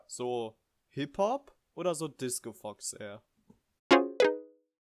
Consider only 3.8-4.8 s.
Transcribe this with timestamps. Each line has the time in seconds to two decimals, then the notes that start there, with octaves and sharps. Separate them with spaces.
3.91 C#4 F4 F#4 G#4 C5 C#5
4.20 D#4 G#4 B4